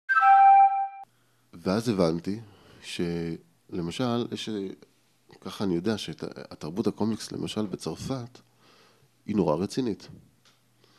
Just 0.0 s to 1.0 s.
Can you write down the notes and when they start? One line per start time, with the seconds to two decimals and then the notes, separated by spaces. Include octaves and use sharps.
0.09 G6
0.15 E6
0.21 G5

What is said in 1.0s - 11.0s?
ואז הבנתי שלמשל, יש, ככה אני יודע שהתרבות הקומיקס, למשל בצרפת, היא נורא רצינית.